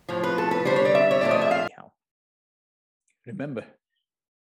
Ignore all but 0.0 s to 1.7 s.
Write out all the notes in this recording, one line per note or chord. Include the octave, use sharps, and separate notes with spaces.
A2 F3
B4
A4
B4
D3 G3 C5
C#5
D5
E5
C#5
A#2 F3 A3 D5
D#5
E5
F5